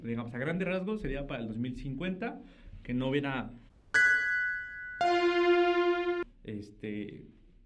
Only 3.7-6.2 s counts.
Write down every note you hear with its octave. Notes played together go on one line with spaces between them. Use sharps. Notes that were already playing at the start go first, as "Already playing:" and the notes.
F#6 G#6 B6
F4 F5